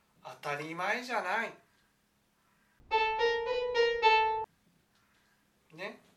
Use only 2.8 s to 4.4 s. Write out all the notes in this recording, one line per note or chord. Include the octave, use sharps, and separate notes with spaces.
A4
A#4
B4
A#4
A4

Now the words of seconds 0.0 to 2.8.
当たり前じゃない